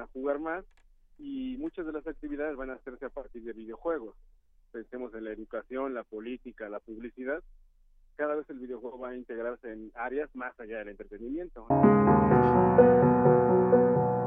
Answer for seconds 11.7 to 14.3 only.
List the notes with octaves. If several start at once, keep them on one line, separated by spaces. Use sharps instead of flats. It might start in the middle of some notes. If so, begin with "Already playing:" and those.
Already playing: D#2 C#3 D#4
G#3
D#2
B2
F#3
B3
B2
B2
F#3
B3
B2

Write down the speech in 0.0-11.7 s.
a jugar más y muchas de las actividades van a hacerse a partir de videojuegos. Pensemos en la educación, la política, la publicidad. Cada vez el videojuego va a integrarse en áreas más allá del entretenimiento.